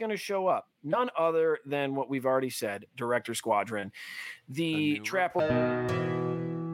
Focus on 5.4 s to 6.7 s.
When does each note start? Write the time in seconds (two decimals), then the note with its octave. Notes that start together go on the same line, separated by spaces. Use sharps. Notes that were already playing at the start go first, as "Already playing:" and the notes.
Already playing: D#3
5.50 B2
5.89 E3